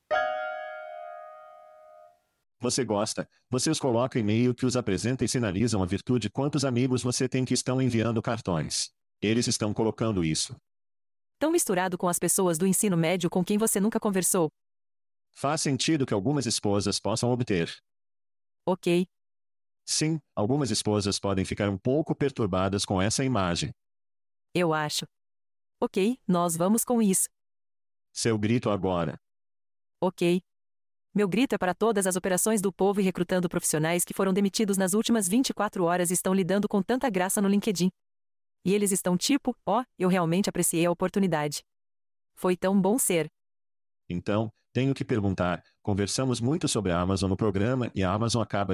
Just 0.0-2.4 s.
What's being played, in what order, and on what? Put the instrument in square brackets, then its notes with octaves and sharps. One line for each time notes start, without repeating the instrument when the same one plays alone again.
[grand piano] D#5 F5 F#5 F6 G#6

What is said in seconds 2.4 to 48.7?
Você gosta, você os coloca em meio que os apresenta e sinalizam a virtude quantos amigos você tem que estão enviando cartões. Eles estão colocando isso. Tão misturado com as pessoas do ensino médio com quem você nunca conversou. Faz sentido que algumas esposas possam obter. Ok. Sim, algumas esposas podem ficar um pouco perturbadas com essa imagem. Eu acho. Ok, nós vamos com isso. Seu grito agora. Ok. Meu grito é para todas as operações do povo e recrutando profissionais que foram demitidos nas últimas 24 horas e estão lidando com tanta graça no LinkedIn. E eles estão tipo, ó, oh, eu realmente apreciei a oportunidade. Foi tão bom ser. Então, tenho que perguntar: conversamos muito sobre a Amazon no programa e a Amazon acaba